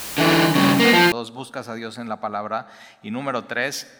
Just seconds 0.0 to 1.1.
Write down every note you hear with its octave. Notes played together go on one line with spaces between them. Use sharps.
D3 E3
G2 C#3
A#3 B3
F3